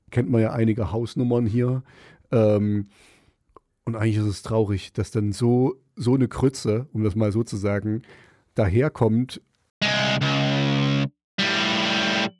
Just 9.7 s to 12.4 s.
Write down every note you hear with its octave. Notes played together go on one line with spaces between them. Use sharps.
C2 G#3
C#2
A2 G3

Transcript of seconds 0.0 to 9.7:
kennt man ja einige Hausnummern hier. Ähm, und eigentlich ist es traurig, dass dann so, so eine Krütze, um das mal so zu sagen, daherkommt,